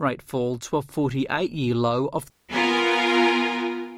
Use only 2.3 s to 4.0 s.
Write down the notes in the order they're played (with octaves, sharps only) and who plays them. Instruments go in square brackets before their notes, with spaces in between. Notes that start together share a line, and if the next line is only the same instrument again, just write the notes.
[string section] B3 F4 A#4 G#5